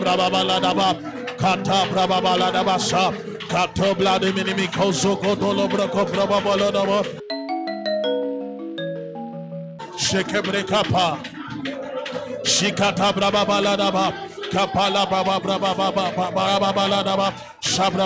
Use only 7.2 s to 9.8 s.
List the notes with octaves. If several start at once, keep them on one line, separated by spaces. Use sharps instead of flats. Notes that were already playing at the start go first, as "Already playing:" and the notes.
Already playing: G#4
C#4 E5
E4 F#5
G#3 E5
G#3 D#5
C#4 B4
C#4
G#3
E4
E3 C#5
A#4
A#3
E3
E3